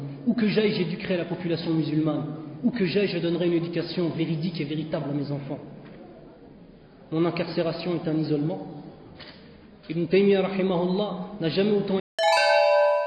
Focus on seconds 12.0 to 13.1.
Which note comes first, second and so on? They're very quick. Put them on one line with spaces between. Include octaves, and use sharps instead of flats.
E5 G#5 A5 B5 D5